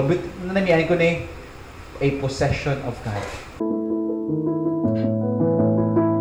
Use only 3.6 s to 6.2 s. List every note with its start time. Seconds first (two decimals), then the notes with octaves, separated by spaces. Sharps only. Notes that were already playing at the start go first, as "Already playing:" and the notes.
Already playing: A3 E4 A4
3.70 A3
3.90 E4
4.09 A4
4.28 D#3
4.46 E4
4.65 E4
4.84 A2
5.03 A2
5.21 B3
5.40 E3
5.58 A2
5.77 E4
5.96 E4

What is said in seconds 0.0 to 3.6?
But, nanamiyahin ko na a possession of God.